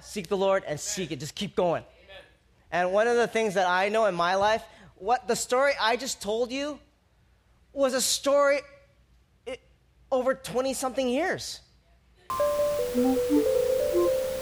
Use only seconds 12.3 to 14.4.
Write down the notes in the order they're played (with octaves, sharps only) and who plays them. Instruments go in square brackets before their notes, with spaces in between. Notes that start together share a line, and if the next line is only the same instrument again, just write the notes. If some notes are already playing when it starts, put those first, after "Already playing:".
Already playing: [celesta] C6 D6
D5
D5
B4
[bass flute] B3 [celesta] B4
[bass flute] C4
[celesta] B4
[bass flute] D4
[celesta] A4
C5
B4
C5
D5
[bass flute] F4
[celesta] C5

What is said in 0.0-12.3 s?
Seek the Lord and Amen. seek it. Just keep going. Amen. And one of the things that I know in my life, what the story I just told you was a story eh, over 20 something years.